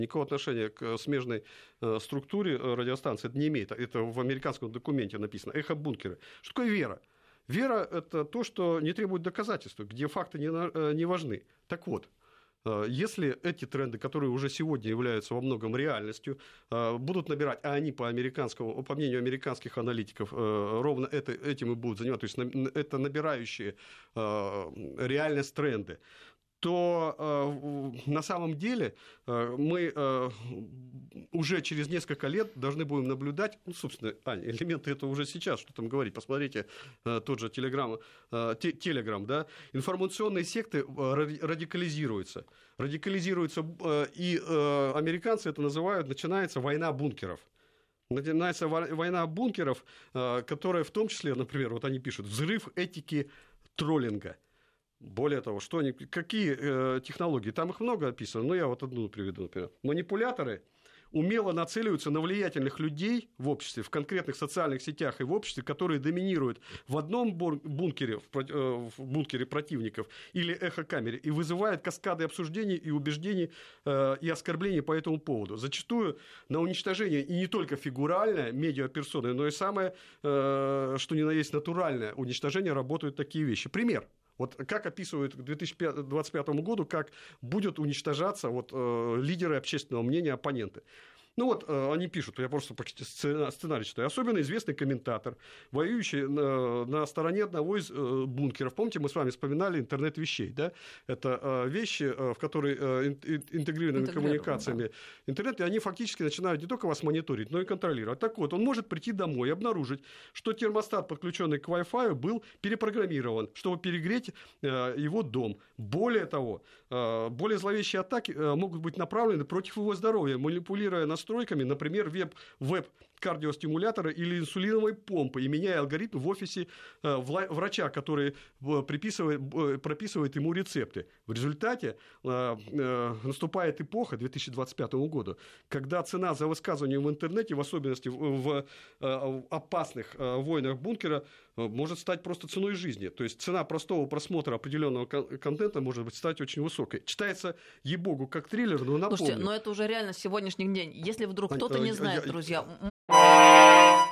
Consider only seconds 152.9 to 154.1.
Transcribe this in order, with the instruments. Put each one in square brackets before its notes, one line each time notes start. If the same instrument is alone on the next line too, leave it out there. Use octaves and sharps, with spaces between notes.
[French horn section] D#3 F3 [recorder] B5